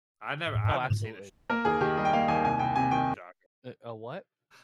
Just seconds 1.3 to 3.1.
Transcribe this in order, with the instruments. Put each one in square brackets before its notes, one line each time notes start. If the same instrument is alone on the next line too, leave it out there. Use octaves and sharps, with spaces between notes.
[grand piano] A#3 A#4
D#2 G#4
D#3 G4
G3 D#5
G5
A#3 F5
D#2 G#5
C2 G#5
C2 G5
C3 G#5
D#3 G5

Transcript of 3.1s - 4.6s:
shock. Uh, a what?